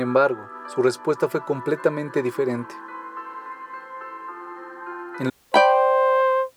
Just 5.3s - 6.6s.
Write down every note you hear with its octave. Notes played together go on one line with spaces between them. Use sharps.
C5 D5 G5 B5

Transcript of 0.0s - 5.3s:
embargo, su respuesta fue completamente diferente. En